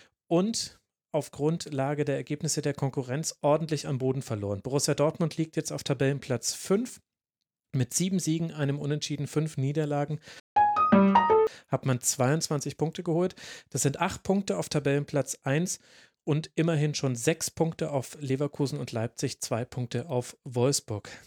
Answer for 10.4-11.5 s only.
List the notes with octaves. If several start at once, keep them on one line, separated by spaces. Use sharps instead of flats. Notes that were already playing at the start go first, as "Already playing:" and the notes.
G#5
D#6
G3
A#5
A4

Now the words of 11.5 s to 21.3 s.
hat man 22 Punkte geholt. Das sind acht Punkte auf Tabellenplatz 1 und immerhin schon sechs Punkte auf Leverkusen und Leipzig, zwei Punkte auf Wolfsburg.